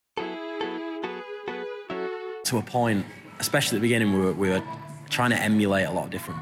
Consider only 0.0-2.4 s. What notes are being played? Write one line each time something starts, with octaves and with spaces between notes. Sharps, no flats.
F#3 B3 E4 F#4 G#4 A4
F#3 B3 F#4 A4
F#3 B3 F#4 G#4 A4 B4
F#3 B3 F#4 G#4 A4 B4
F#3 C#4 E4 F#4 A4